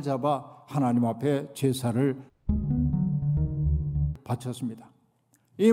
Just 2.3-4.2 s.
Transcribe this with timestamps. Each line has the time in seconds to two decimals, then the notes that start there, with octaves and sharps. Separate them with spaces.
2.49 D2 G#3
2.63 D3
2.70 B3
2.78 D3
2.93 D3 F#3
3.07 D3
3.22 D3
3.36 D2 D#3
3.50 D3
3.66 D2
3.80 D3
3.95 D3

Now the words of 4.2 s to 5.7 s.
바쳤습니다. 이